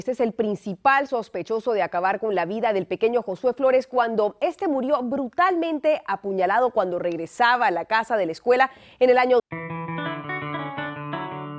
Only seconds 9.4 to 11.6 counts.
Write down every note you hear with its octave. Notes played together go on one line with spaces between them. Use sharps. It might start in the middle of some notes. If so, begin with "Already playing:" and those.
E3
E3
E3
D4
D3 E4
D3
F#4
D3
E4
C#4
D3 D4
D3
F#3 E4
D3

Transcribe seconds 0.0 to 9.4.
Este es el principal sospechoso de acabar con la vida del pequeño Josué Flores cuando este murió brutalmente apuñalado cuando regresaba a la casa de la escuela en el año